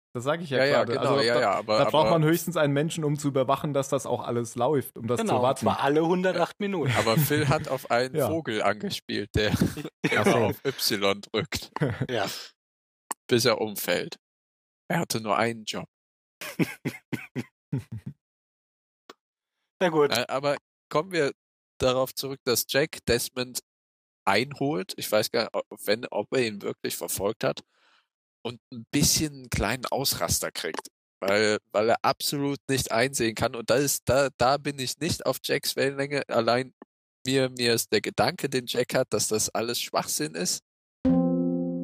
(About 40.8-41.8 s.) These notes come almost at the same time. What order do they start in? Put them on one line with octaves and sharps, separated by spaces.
C4 F3 B3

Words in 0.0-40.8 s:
Das sage ich ja, Ja, ja, gerade. genau, also, ja, da, ja, aber, da braucht aber, man höchstens einen Menschen, um zu überwachen, dass das auch alles läuft, um das genau, zu warten. zwar alle 108 Minuten. aber Phil hat auf einen Ja. Vogel angespielt, der immer so. auf Y drückt, Ja. bis er umfällt. Er hatte nur einen Job. Na gut. Äh, Aber kommen wir darauf zurück, dass Jack Desmond einholt. Ich weiß gar nicht, ob- wenn, ob er ihn wirklich verfolgt hat und ein bisschen einen kleinen Ausraster kriegt, weil, weil er absolut nicht einsehen kann. Und da ist, da, da bin ich nicht auf Jacks Wellenlänge. Allein mir, mir ist der Gedanke, den Jack hat, dass das alles Schwachsinn ist.